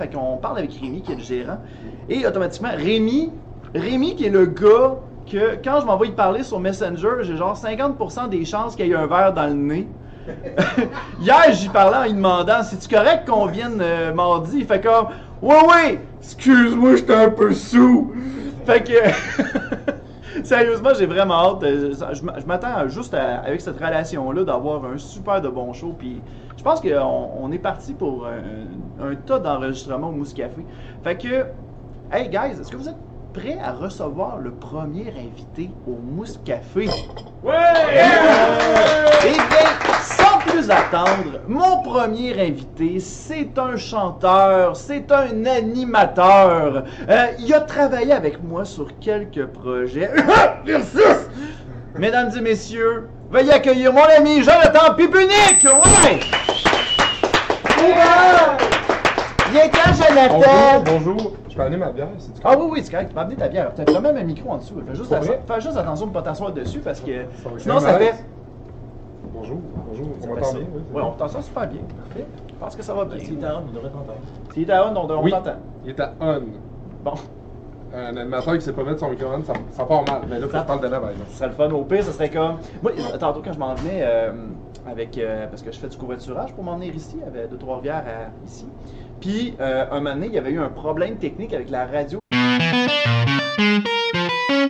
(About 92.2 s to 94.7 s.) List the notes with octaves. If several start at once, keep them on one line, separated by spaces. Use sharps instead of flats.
B2
E3
B3
D4
A#2
C#3
D5
G#3
A#4
F3
B4
C#4